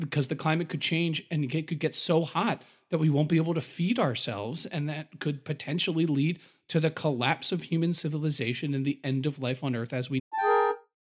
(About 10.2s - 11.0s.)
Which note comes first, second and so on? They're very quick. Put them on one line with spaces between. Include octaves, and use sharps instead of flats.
A5 G5 G#4 A#4